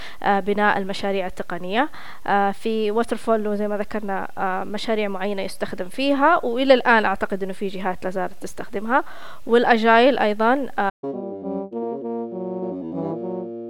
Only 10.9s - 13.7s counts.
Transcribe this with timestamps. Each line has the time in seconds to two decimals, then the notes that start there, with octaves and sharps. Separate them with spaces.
11.03 C#3
11.13 B2 G3
11.22 A#2
11.32 G2
11.42 F#2 G3
11.72 A#2 A#3
11.82 A#2
11.92 C#3
12.02 A#2 A#3
12.32 F#3
12.62 A#2
12.72 F#2
12.82 E2
12.92 F#2 E3
13.02 G2
13.12 A#2
13.21 F#3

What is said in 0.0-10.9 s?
آه بناء المشاريع التقنية. آه في waterfall زي ما ذكرنا آه مشاريع معينة يستخدم فيها وإلى الآن أعتقد إنه في جهات لا زالت تستخدمها. والاجايل أيضا